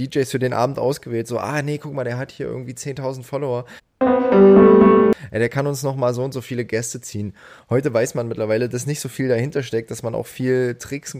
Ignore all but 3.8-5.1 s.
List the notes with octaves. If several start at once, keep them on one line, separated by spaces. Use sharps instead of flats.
C4
B3
G3
A3
A3